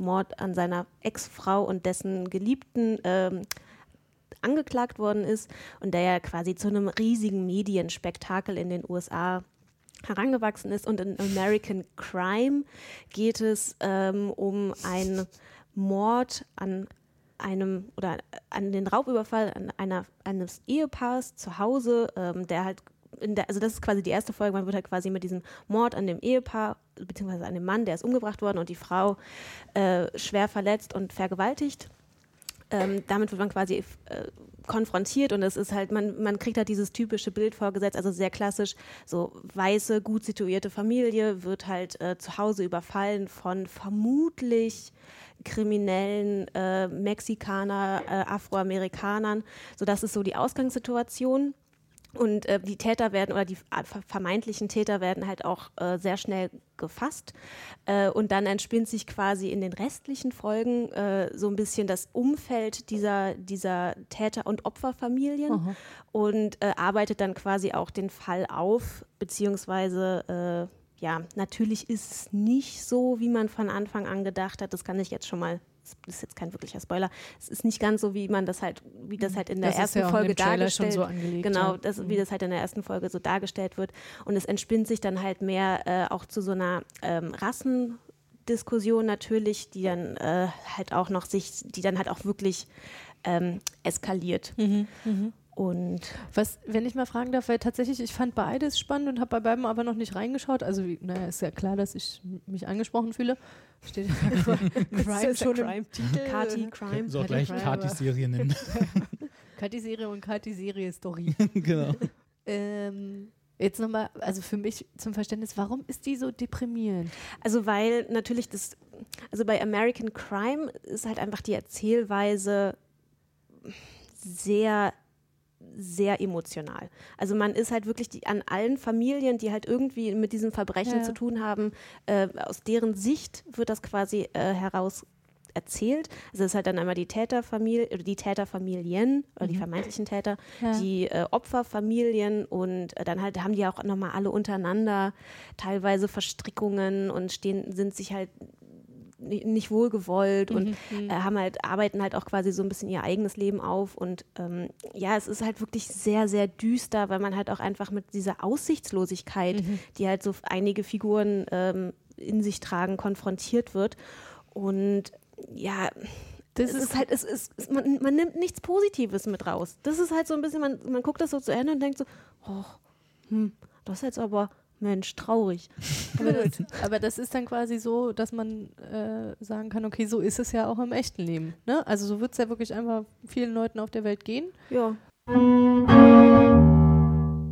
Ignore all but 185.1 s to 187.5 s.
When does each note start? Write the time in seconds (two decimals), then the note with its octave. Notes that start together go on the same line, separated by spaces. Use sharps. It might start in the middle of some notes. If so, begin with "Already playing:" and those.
185.29 B3
185.88 A#3 C#4
186.52 D#2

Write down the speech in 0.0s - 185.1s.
Mord an seiner Ex-Frau und dessen Geliebten ähm, angeklagt worden ist und der ja quasi zu einem riesigen Medienspektakel in den USA herangewachsen ist. Und in American Crime geht es ähm, um einen Mord an einem oder an den Raubüberfall an einer, eines Ehepaars zu Hause, ähm, der halt der, also das ist quasi die erste Folge, man wird halt quasi mit diesem Mord an dem Ehepaar, beziehungsweise an dem Mann, der ist umgebracht worden und die Frau äh, schwer verletzt und vergewaltigt ähm, damit wird man quasi äh, konfrontiert und es ist halt, man, man kriegt halt dieses typische Bild vorgesetzt, also sehr klassisch, so weiße, gut situierte Familie wird halt äh, zu Hause überfallen von vermutlich kriminellen äh, Mexikaner, äh, Afroamerikanern. So, das ist so die Ausgangssituation. Und äh, die Täter werden oder die vermeintlichen Täter werden halt auch äh, sehr schnell gefasst. Äh, und dann entspinnt sich quasi in den restlichen Folgen äh, so ein bisschen das Umfeld dieser, dieser Täter- und Opferfamilien und äh, arbeitet dann quasi auch den Fall auf, beziehungsweise äh, ja, natürlich ist es nicht so, wie man von Anfang an gedacht hat. Das kann ich jetzt schon mal das ist jetzt kein wirklicher Spoiler. Es ist nicht ganz so, wie man das halt, wie das halt in der Das ersten ja Folge dargestellt so angelegt, Genau, ja. das, wie das halt in der ersten Folge so dargestellt wird. Und es entspinnt sich dann halt mehr äh, auch zu so einer ähm, Rassendiskussion natürlich, die dann äh, halt auch noch sich, die dann halt auch wirklich ähm, eskaliert. Und Was, wenn ich mal fragen darf, weil tatsächlich, ich fand beides spannend und habe bei beiden aber noch nicht reingeschaut. Also, wie, naja, ist ja klar, dass ich mich angesprochen fühle. Steht ja Crime schon im Titel. Kati, Crime. So gleich Crime, aber- Serie nennen. Kati-Serie und Kati-Serie-Story. genau. ähm, jetzt nochmal, also für mich zum Verständnis, warum ist die so deprimierend? Also weil natürlich das, also bei American Crime ist halt einfach die Erzählweise sehr sehr emotional. Also man ist halt wirklich die, an allen Familien, die halt irgendwie mit diesem Verbrechen Ja. zu tun haben, äh, aus deren Sicht wird das quasi äh, heraus erzählt. Also es ist halt dann einmal die Täterfamilie oder die Täterfamilien oder die vermeintlichen Täter, Ja. die äh, Opferfamilien und äh, dann halt haben die auch nochmal alle untereinander teilweise Verstrickungen und stehen, sind sich halt nicht wohlgewollt und äh, haben halt, arbeiten halt auch quasi so ein bisschen ihr eigenes Leben auf. Und ähm, ja, es ist halt wirklich sehr, sehr düster, weil man halt auch einfach mit dieser Aussichtslosigkeit, die halt so einige Figuren ähm, in sich tragen, konfrontiert wird. Und ja, Das ist- ist, halt, es ist, man, man nimmt nichts Positives mit raus. Das ist halt so ein bisschen, man, man guckt das so zu Ende und denkt so, oh, hm, das ist jetzt aber, Mensch, traurig. Aber das, aber das ist dann quasi so, dass man äh, sagen kann, okay, so ist es ja auch im echten Leben. Ne? Also so wird es ja wirklich einfach vielen Leuten auf der Welt gehen. Ja.